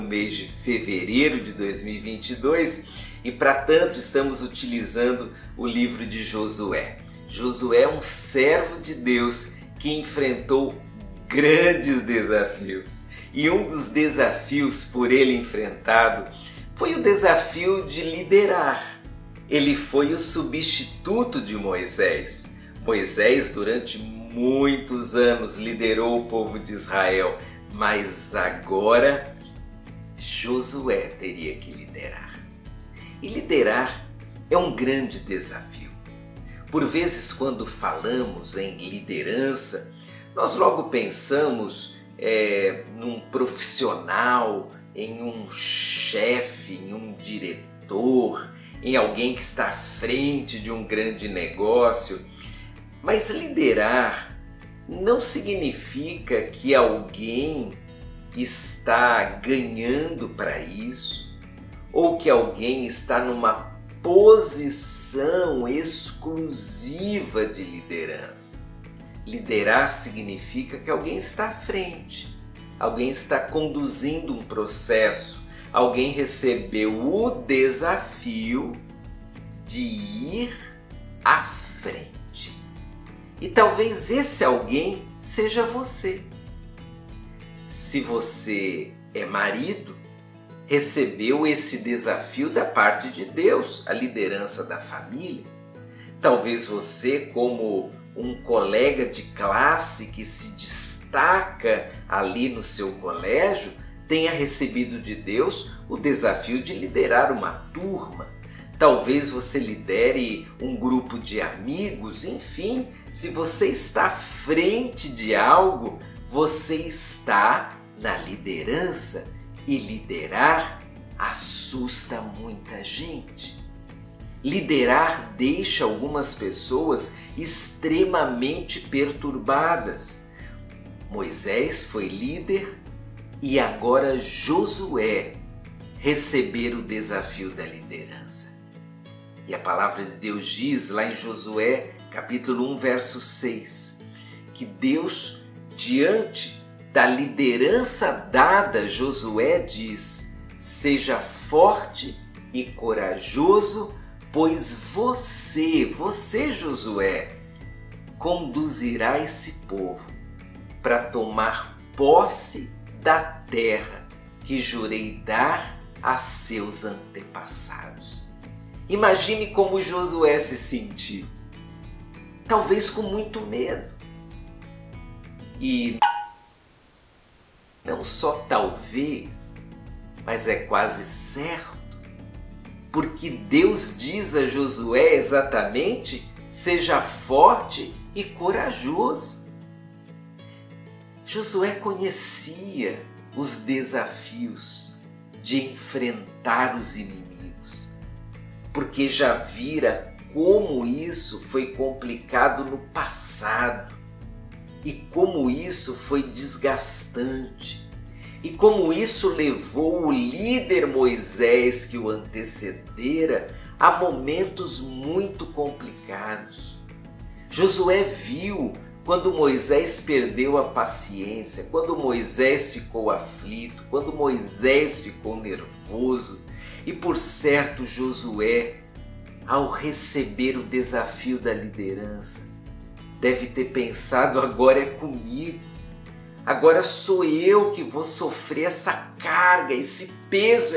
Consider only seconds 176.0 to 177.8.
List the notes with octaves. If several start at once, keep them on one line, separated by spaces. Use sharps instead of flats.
G#5 A#5 F#6